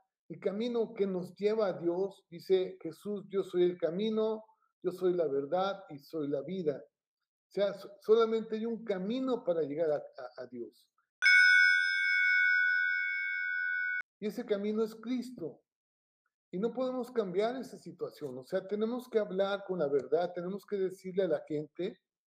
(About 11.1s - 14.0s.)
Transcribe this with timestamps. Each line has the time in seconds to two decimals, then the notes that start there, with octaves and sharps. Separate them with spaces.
11.22 F#6 G6 C#7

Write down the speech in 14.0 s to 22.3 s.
Y ese camino es Cristo. Y no podemos cambiar esa situación. O sea, tenemos que hablar con la verdad, tenemos que decirle a la gente